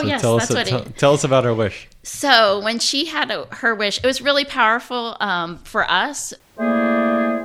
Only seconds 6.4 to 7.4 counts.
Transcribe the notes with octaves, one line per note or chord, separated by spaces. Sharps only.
A3 A#3 E4 G#4 C5 D5